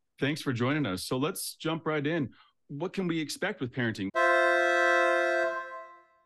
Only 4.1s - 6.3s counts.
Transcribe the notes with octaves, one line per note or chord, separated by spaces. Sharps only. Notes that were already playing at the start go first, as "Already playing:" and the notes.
F4 C5 E5